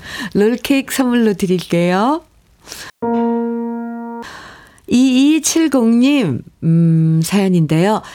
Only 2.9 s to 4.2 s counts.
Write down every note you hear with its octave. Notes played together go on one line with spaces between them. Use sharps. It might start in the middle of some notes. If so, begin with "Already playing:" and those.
A#3